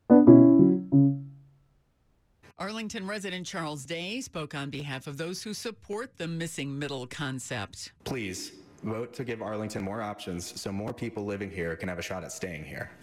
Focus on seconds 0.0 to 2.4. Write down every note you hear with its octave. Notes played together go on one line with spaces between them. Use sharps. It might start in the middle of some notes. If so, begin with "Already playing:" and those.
B3 D4
B2 C#4 E4
F#3
C#3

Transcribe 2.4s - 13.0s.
Arlington resident Charles Day spoke on behalf of those who support the missing middle concept. Please vote to give Arlington more options so more people living here can have a shot at staying here.